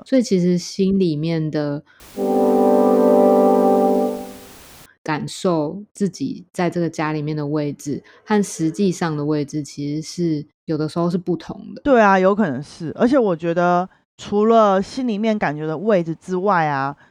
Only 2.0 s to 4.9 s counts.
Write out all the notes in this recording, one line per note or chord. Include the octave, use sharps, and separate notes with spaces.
G3 B3 C4 D4 G4 A4